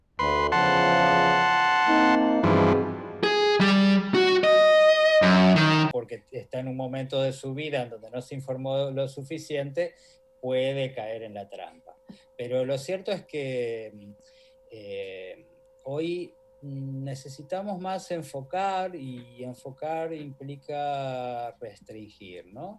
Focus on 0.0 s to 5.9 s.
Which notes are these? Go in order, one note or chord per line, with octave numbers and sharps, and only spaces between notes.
D2 B4 C6
E2 C#3 F3 F#5 A5 C6
A#3 C4 D#4
G2 B2 E3 F3 C4 G#4
G#4
G3
F#4
D#5
F#2
D#3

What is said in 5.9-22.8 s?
porque está en un momento de su vida en donde no se informó lo suficiente, puede caer en la trampa. Pero lo cierto es que eh, hoy necesitamos más enfocar y enfocar implica restringir, ¿no?